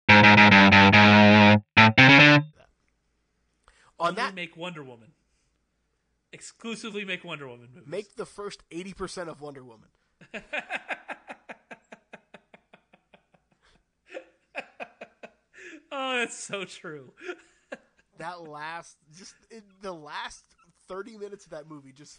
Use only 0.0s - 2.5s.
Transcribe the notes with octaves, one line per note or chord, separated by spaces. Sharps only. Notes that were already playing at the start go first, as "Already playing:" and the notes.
G#2
G#2
G#2
G2
G2
G#2
A2
C3
C#3
D3